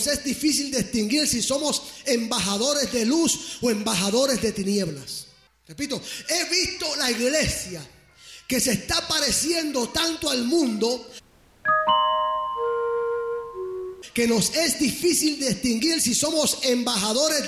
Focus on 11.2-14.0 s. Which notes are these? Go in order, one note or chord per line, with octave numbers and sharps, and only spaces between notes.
D#5 D#6 G#6
A#5 C6 F#7
A#4
F#4